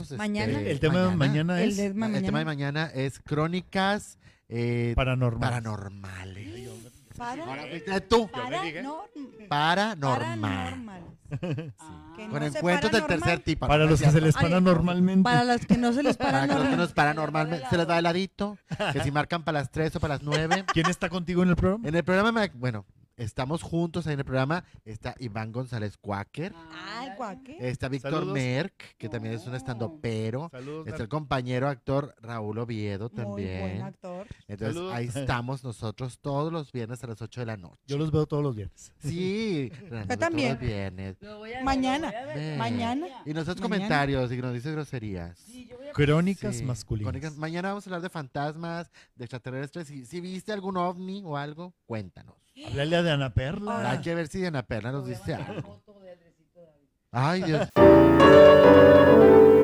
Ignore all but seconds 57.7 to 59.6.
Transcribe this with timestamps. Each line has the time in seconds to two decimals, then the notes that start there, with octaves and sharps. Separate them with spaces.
57.76 E2 C#3 G3 D5
58.20 D3 G3 D4 C#5
58.32 D5
58.45 C#5
58.63 F#2 C#3 G3 D4 B4
58.74 C#5
58.85 D5
58.95 C#5
59.06 F#2 D3 A3 C#4 B4
59.21 G4
59.28 A4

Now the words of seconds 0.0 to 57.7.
este, Mañana. El tema de mañana El es de El mañana. tema de mañana es Crónicas eh, paranormal. Paranormales. Para- Ahora, fuiste tú. paranorm- Paranormal. paranormales. Ah. Que Con no se encuentros del paranormal. tercer tipo. Para ¿no? los que se les para normalmente. Para los que no se les Para que los que paranormal. nos paranormalmente se les da heladito. Que si marcan para las 3 o para las 9. ¿Quién está contigo en el programa? En el programa, me- bueno, estamos juntos ahí en el programa. Está Iván González Cuáquer. Ay, guaque. Está Víctor. Merck, que también es un estandopero. Saludos. Está el compañero actor Raúl Oviedo Muy buen también. actor. Entonces Saludos. ahí estamos nosotros todos los viernes a las 8 de la noche. Yo los veo todos los viernes. Sí, Renato, también. Todos los viernes. Lo voy a ver, Mañana. lo voy a ver. Ven. Mañana. Y nosotros Mañana. comentarios y nos dice groserías. Sí, yo voy a- Crónicas Sí. masculinas. Crónicas- Mañana vamos a hablar de fantasmas, de extraterrestres. Si, si viste algún ovni o algo, cuéntanos. Háblale a de Ana Perla. Hay que ver si Diana Perla nos dice algo. Ay, Dios.